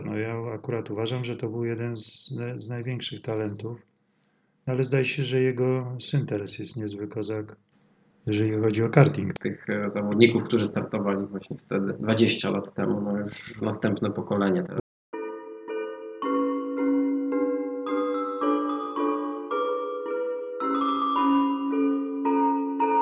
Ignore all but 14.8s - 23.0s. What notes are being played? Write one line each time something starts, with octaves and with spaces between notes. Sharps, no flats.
E4 A4 C5
E4 A4 C5
C#4 E4 G4 B4 C#6
C#4 E4 G4 B4
D4 G4 B4
D4 G4 B4 D#6
E6
D4 F4 A4 C#5 D6
D#6
D4 F4 A4 C#5 C#6
E4 G#4 B4 D6
E4 G#4 B4
C#4 E4 G4 C5 E6
D#6
D6
D#6
D6
C#4 E4 G4 C5 B5
C#4 F4 A4 C5
C#4 F4 A4 C5 A#5
E4 A4 C5 A#5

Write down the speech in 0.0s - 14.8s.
No ja akurat uważam, że to był jeden z, z największych talentów, no ale zdaje się, że jego syn teraz jest niezły kozak, jeżeli chodzi o karting. Tych e, zawodników, którzy startowali właśnie wtedy, 20 lat temu, no już następne pokolenie teraz.